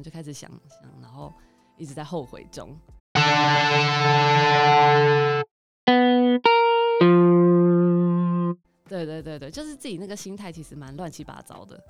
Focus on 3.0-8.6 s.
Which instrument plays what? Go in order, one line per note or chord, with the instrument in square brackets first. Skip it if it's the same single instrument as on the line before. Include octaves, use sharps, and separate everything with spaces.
[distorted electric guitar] A4 F#5
[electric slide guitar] B3
A#4
F3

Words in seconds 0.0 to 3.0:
就开始想想，然后一直在后悔中。